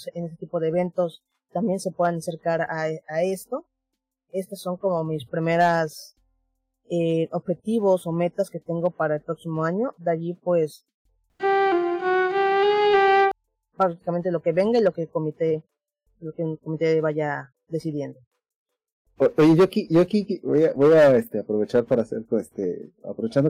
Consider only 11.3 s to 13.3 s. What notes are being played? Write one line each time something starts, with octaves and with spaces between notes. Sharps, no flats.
G4
F4
F#4
G4
G#4
G4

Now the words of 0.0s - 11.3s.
este tipo de eventos, también se puedan acercar a esto. Estas son como mis primeras eh, objetivos o metas que tengo para el próximo año. De allí, pues,